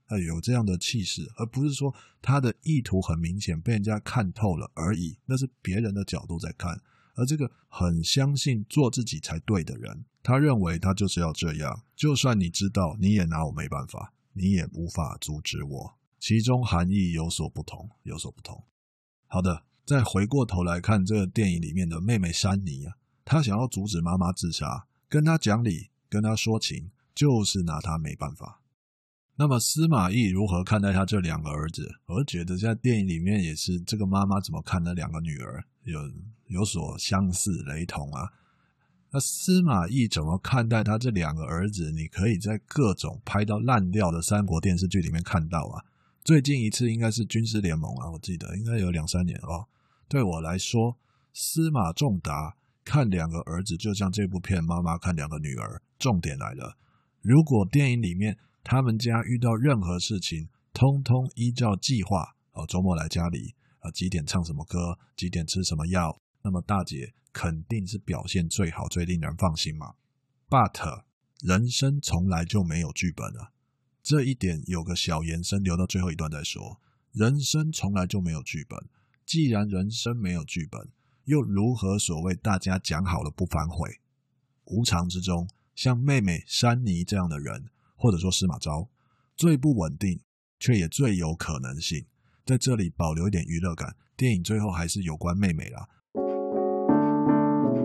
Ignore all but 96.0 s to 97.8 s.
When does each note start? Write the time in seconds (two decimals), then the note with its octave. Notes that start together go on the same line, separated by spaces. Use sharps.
96.15 G#3 C#4 F#4
96.52 G#3 C#4 F#4
96.89 D3 A3 D4
97.26 D3 A3 D4
97.62 B2 G#3 C#4 E4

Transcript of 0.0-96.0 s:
呃，有这样的气势，而不是说他的意图很明显被人家看透了而已，那是别人的角度在看。而这个很相信做自己才对的人，他认为他就是要这样，就算你知道，你也拿我没办法，你也无法阻止我。其中含义有所不同，有所不同。好的，再回过头来看这个电影里面的妹妹珊妮啊，她想要阻止妈妈自杀，跟他讲理，跟他说情，就是拿他没办法。那么司马懿如何看待他这两个儿子？我觉得在电影里面也是这个妈妈怎么看那两个女儿有有所相似雷同啊。那司马懿怎么看待他这两个儿子？你可以在各种拍到烂掉的三国电视剧里面看到啊。最近一次应该是军师联盟啊，我记得应该有两三年哦。对我来说，司马仲达看两个儿子就像这部片妈妈看两个女儿。重点来了，如果电影里面。他们家遇到任何事情，通通依照计划。哦，周末来家里，啊，几点唱什么歌，几点吃什么药，那么大姐肯定是表现最好、最令人放心嘛。But 人生从来就没有剧本啊，这一点有个小延伸，留到最后一段再说。人生从来就没有剧本，既然人生没有剧本，又如何所谓大家讲好了不反悔？无常之中，像妹妹珊妮这样的人。或者说司马昭最不稳定，却也最有可能性。在这里保留一点娱乐感，电影最后还是有关妹妹啦。